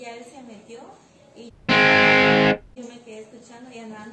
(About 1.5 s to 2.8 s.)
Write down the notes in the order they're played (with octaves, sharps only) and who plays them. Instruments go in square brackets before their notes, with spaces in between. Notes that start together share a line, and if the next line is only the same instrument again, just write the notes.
[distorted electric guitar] G#3 C4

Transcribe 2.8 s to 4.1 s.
yo me quedé escuchando y andaban